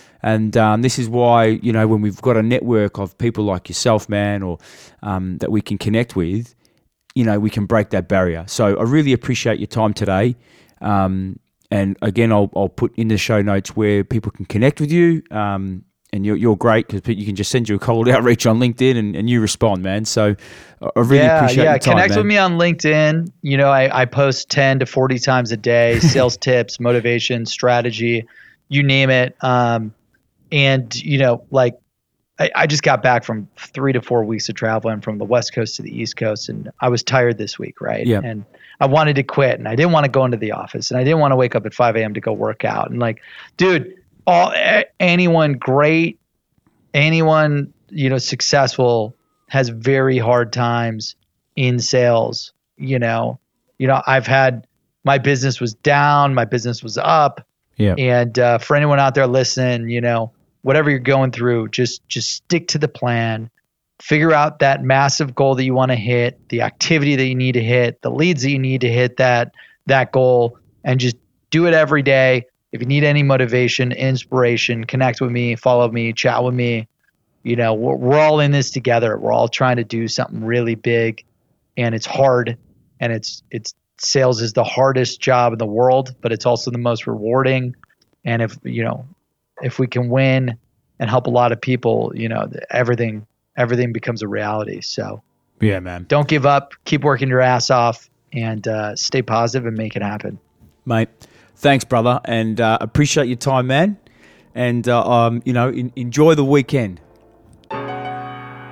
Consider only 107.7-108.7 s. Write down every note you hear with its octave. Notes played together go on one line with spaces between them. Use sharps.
C#2 B2 G#3 C#4 A5
F#5
F#5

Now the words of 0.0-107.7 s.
And um, this is why you know when we've got a network of people like yourself, man, or um, that we can connect with, you know, we can break that barrier. So I really appreciate your time today. Um, and again, I'll, I'll put in the show notes where people can connect with you. Um, and you're, you're great because you can just send you a cold outreach on LinkedIn and, and you respond, man. So I really yeah, appreciate yeah. your time, Connect man. with me on LinkedIn. You know, I, I post 10 to 40 times a day, sales tips, motivation, strategy, you name it. Um, and, you know, like I, I just got back from three to four weeks of traveling from the West Coast to the East Coast, and I was tired this week, right? Yeah. And I wanted to quit, and I didn't want to go into the office, and I didn't want to wake up at 5 a.m. to go work out. And like, dude, all anyone great, anyone you know successful has very hard times in sales. You know, you know, I've had my business was down, my business was up, Yeah. and uh, for anyone out there listening, you know, whatever you're going through, just just stick to the plan. Figure out that massive goal that you want to hit, the activity that you need to hit, the leads that you need to hit that that goal, and just do it every day. If you need any motivation, inspiration, connect with me, follow me, chat with me. You know, we're, we're all in this together. We're all trying to do something really big, and it's hard, and it's it's sales is the hardest job in the world, but it's also the most rewarding. And if you know, if we can win and help a lot of people, you know, everything everything becomes a reality. So Yeah, man. don't give up. Keep working your ass off and uh, stay positive and make it happen. Mate, thanks, brother. And uh, appreciate your time, man. And, uh, um, you know, in, enjoy the weekend.